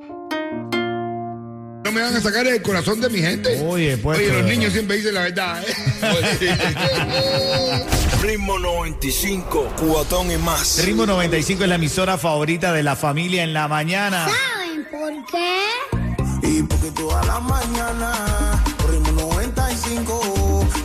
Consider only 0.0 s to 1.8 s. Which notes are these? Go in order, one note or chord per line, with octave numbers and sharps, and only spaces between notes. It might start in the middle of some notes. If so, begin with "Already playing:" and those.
Already playing: D4
F4
D#4 F4
A#2
A#2 F4